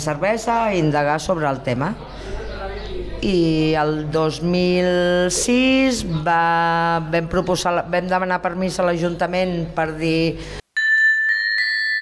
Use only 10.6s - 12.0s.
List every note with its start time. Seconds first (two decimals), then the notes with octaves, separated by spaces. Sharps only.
10.77 A6
10.98 A6
11.29 A#6
11.58 B6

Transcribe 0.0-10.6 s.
cervesa i indagar sobre el tema. I el 2006 va, vam, proposar, vam demanar permís a l'Ajuntament per dir